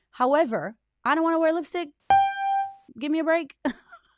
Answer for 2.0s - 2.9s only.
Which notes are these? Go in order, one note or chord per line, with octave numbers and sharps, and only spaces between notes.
G5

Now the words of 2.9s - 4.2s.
Give me a break.